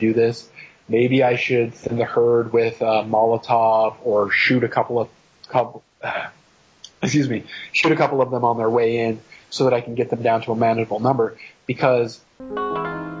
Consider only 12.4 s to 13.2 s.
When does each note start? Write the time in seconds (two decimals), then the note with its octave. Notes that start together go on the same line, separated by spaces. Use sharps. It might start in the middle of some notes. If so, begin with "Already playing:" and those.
Already playing: C4
12.50 G#3
12.57 F#4
12.70 E3
12.75 E4
12.85 F4
12.92 D#4